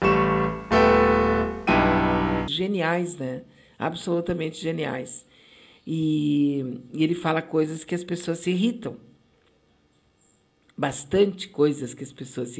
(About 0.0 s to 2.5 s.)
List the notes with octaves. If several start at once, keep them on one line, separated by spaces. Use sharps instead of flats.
A1 G3 A3 C#6 E7
D#1 A3 B3 A4 G5
B1 G2 D#4 E4 G5 D#7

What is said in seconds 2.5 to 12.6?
geniais, né? Absolutamente geniais. E, e ele fala coisas que as pessoas se irritam. Bastante coisas que as pessoas se